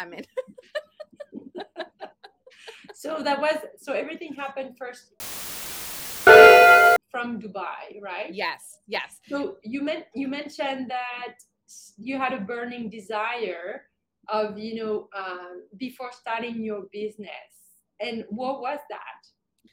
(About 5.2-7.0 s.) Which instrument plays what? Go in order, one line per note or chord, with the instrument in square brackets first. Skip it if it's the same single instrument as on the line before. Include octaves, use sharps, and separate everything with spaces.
[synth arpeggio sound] G4 A4 [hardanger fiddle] B4 [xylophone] D#5 F6 F#6 [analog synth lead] F5